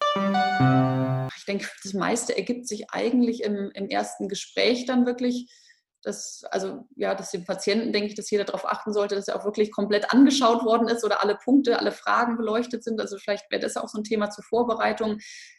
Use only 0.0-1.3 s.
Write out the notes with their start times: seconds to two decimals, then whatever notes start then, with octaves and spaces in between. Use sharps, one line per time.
0.01 D5
0.16 G3
0.34 F#5
0.60 C3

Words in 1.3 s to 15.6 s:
Ich denke, das meiste ergibt sich eigentlich im, im ersten Gespräch dann wirklich. Dass, also ja, dass dem Patienten, denke ich, dass jeder darauf achten sollte, dass er auch wirklich komplett angeschaut worden ist oder alle Punkte, alle Fragen beleuchtet sind. Also vielleicht wäre das auch so ein Thema zur Vorbereitung,